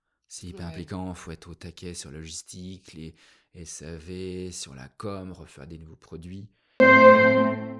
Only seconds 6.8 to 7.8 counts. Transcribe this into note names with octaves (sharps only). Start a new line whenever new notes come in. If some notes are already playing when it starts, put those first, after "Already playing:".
Already playing: A2 A3 C4 C5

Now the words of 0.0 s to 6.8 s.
C'est hyper Ouais. impliquant, faut être au taquet sur la logistique, les SAV, sur la com, refaire des nouveaux produits.